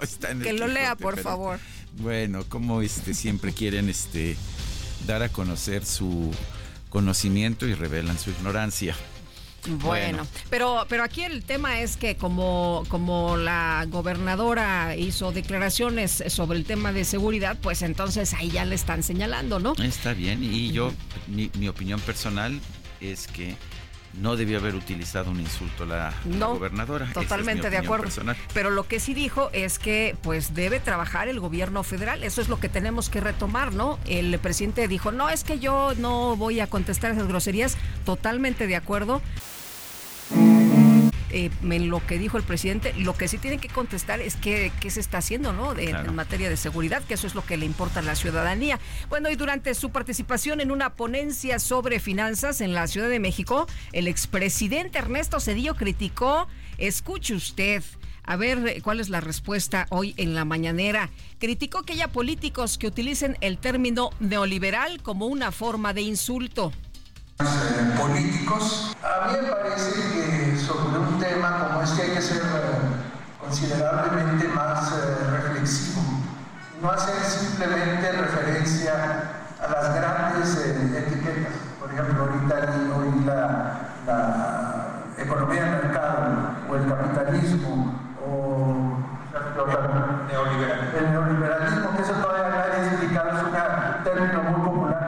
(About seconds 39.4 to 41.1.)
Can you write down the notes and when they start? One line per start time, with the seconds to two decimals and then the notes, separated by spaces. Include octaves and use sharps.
40.30 C#3 E3 A3
40.67 D3 A3 A#3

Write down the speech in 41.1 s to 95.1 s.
eh, en lo que dijo el presidente. Lo que sí tiene que contestar es qué, qué se está haciendo, ¿no? En materia de seguridad, que eso es lo que le importa a la ciudadanía. Bueno, y durante su participación en una ponencia sobre finanzas en la Ciudad de México, el expresidente Ernesto Cedillo criticó. Escuche usted. A ver cuál es la respuesta hoy en la mañanera. Criticó que haya políticos que utilicen el término neoliberal como una forma de insulto. Eh, políticos, a mí me parece que sobre un tema como este hay que ser eh, considerablemente más eh, reflexivo. No hacer simplemente referencia a las grandes etiquetas. Por ejemplo, ahorita hoy la economía de mercado o el capitalismo o el neoliberalismo, que eso todavía nadie explicado, es un término muy popular.